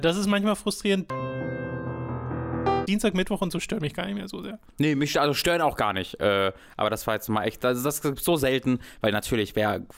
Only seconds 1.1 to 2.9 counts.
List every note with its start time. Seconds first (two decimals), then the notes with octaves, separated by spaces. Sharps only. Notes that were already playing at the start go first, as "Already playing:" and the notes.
Already playing: C3 C5
1.18 E1
1.41 E2
1.63 E1
1.86 E1
2.08 E1
2.31 E2
2.53 E2
2.66 G4